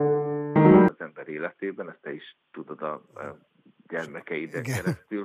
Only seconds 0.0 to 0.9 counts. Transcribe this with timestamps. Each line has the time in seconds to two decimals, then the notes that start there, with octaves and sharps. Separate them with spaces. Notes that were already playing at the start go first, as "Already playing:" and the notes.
Already playing: D3
0.56 D#3
0.65 F#3
0.73 G3